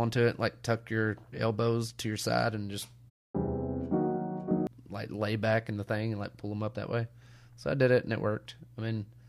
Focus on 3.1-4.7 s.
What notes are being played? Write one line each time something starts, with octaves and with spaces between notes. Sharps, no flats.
E2 C3 E3 G3 C4
D#3 F#3 A#3 D#4 F#4
D#3 F#3 A#3 D#4 F#4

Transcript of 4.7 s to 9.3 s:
like lay back in the thing and like pull them up that way. So I did it and it worked. I mean,